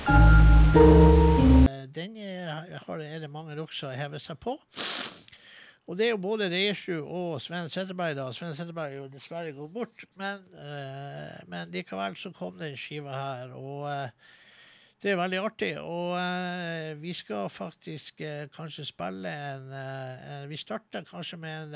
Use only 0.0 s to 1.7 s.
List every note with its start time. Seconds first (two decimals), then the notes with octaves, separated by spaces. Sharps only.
0.06 A1 D#3 D4 G#5 F6
0.74 C#2 E3 D#4 A4 A#4 A#5
1.37 C#2 B2 C4 C#4